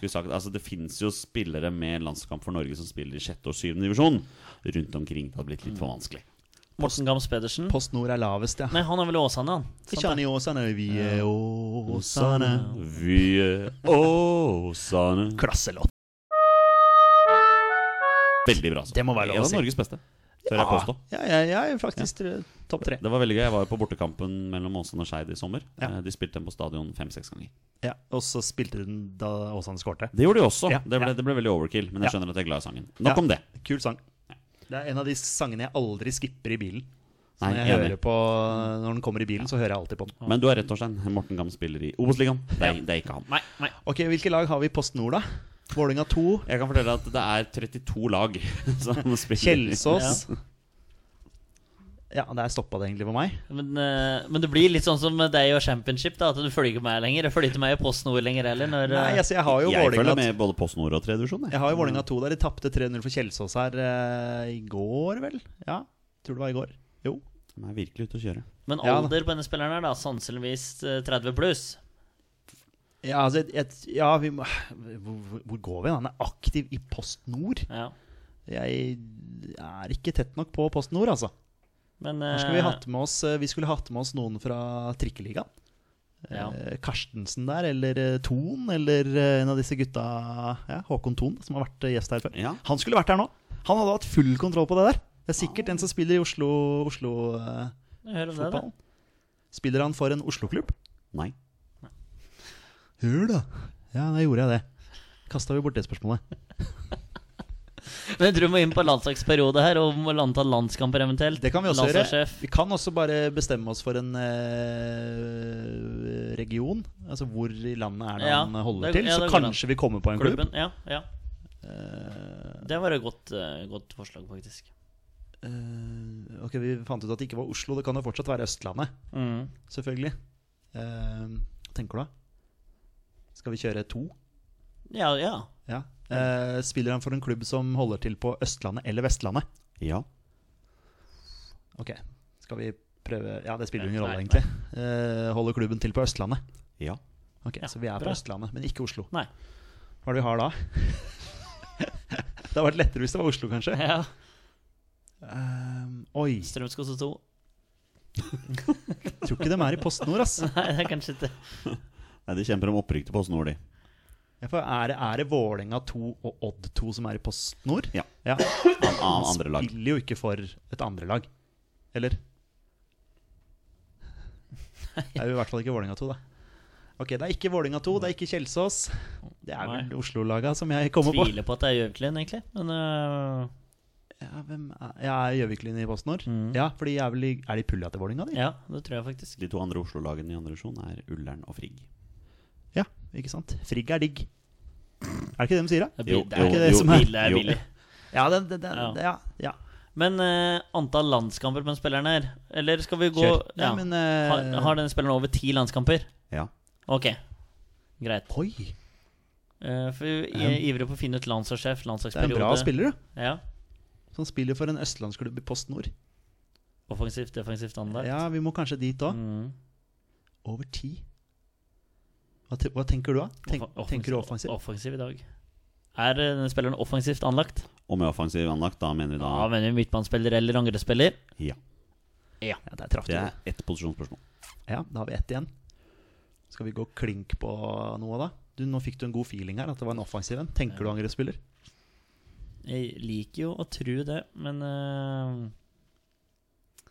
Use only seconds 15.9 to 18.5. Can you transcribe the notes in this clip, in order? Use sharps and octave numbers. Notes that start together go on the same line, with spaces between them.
D#5
A4
F#5
C#5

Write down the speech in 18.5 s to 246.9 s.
Veldig bra. Så. Det må være lov En å av si. Norges beste, tør jeg påstå. Ja, ja, er faktisk ja. topp tre. Det var veldig gøy. Jeg var jo på bortekampen mellom Åsane og Skeid i sommer. Ja. Eh, De spilte den på stadion fem-seks ganger. Ja, og så spilte den da Åsane skårte. Det gjorde de også. Ja, det, ble, det ble veldig overkill, men jeg skjønner at jeg er glad i sangen. Nok Ja. om det. Kul sang. Det er en av de sangene jeg aldri skipper i bilen. Så Nei, når jeg enig. hører på Når den kommer i bilen, så hører jeg alltid på den. Men du har rett, Torstein. Morten Gam spiller i Obos-ligaen. Det, er- det er ikke han. Nei, nei. Ok, Hvilke lag har vi i Post Nord, da? Vålinga 2. Jeg kan fortelle at det er 32 lag som spiller. Kjelsås. Ja, der stoppa det egentlig for meg. Men, eh, men det blir litt sånn som deg og Championship, da. At du følger ikke meg lenger. Jeg følger ikke meg i Post Nord lenger heller. Når, Nei, eh, altså, jeg har jo Jeg følger Vålinga med både Post Nord og 3. divisjon jeg. Jeg har jo Vålinga 2 der. De tapte 3-0 for Kjelsås her eh, i går, vel? Ja, tror det var i går. Jo. De er virkelig ute å kjøre. men Ja, alder på denne spilleren er da sannsynligvis eh, 30 pluss. Ja, altså, et, et, ja vi må, hvor, hvor- går vi? Han er aktiv i Post Nord. Ja. Jeg er ikke tett nok på Post Nord, altså. Men skulle vi, eh, hatt med oss, eh, vi skulle hatt med oss noen fra Trikkeligaen. Ja. Eh, Karstensen der, eller eh, Thon, eller eh, en av disse gutta ja, Håkon Thon, som har vært eh, gjest her før. Ja. Han skulle vært her nå. Han hadde hatt full kontroll på det der. Det er sikkert en som spiller i Oslo, Oslo eh, jeg det, fotball. Spiller han for en Oslo-klubb? Nei. Hør, da. Ja, da gjorde jeg det. Kasta vi bort det spørsmålet. Men jeg tror vi må inn på landslagsperiode her, og må anta landskamper eventuelt. Det kan vi også gjøre. Vi kan også bare bestemme oss for en eh, region. Altså hvor i landet er det Ja, han holder det- til. ja, så kanskje vi kommer på en klubb. Ja, ja. Uh, Det var et godt, uh, godt forslag, faktisk. Eh, ok, Vi fant ut at det ikke var Oslo. Det kan jo fortsatt være Østlandet. Mm. Selvfølgelig. Uh, hva tenker du da? Skal vi kjøre to? Ja, ja. Ja. Uh, spiller han for en klubb som holder til på Østlandet eller Vestlandet? Ja. Ok, skal vi prøve Ja, det spiller ingen rolle, egentlig. Uh, holder klubben til på Østlandet? Ja. Ok, Så vi er på. Østlandet, men ikke Oslo. Nei. Hva er det vi har da? det hadde vært lettere hvis det var Oslo, kanskje. Ja. Ehm, oi, Strømskose 2. tror ikke de er i Post Nord, ass. Nei, det er kanskje ikke Nei, De kjemper om opprykk til Post Nord, de. Ja, for er det, er det Vålerenga 2 og Odd 2 som er i Post Nord? Ja. ja. An, an, andre lag. Spiller jo ikke for et andre lag. Eller? Det er jo i hvert fall ikke Vålerenga 2, da. Ok, det er ikke Vålinga 2, det er ikke Kjelsås. Det er vel Oslo-laga som jeg kommer på. Tviler på at det er Gjøviklin, egentlig. Men øh, Ja, hvem er, Jeg er Gjøvik-linje i Postnord. Mm. Ja, for de er vel i, er de pulla til Vålinga, de? ja, det tror jeg faktisk. De to andre Oslo-lagene i andre divisjon er Ullern og Frigg. Ja, ikke sant? Frigg er digg. Er det ikke det de sier, da? Det er, Jo, det er ikke det jo, som er jo, billig. Er billig. Ja, det, den, den, Ja. ja. ja. Men uh, antall landskamper på den spilleren her Eller skal vi gå Kjør. ja. Nei, men uh, har, har den spilleren over ti landskamper? Ja. Ok, greit. Oi, Uh, for vi er ivrig på å finne ut landslagssjef, det er en bra spiller, du. Ja. Som spiller for en østlandsklubb i Post Nord. Offensivt, defensivt anlagt. Ja, vi må kanskje dit òg. Mm. Over ti. Hva, te- hva tenker du, da? Tenk, Offensiv- tenker du offensiv? Offensiv i dag. Er eh, spilleren offensivt anlagt? Og med offensiv anlagt, da mener vi da Ja, mener vi midtbanespiller eller angrepsspiller? Ja. Ja, der traff du. Det er ett posisjonsspørsmål. Ja, da har vi ett igjen. Skal vi gå klink på noe, da? Du, Nå fikk du en god feeling her, at det var en offensiv en. Tenker du angrepsspiller? Jeg liker jo å tro det, men uh,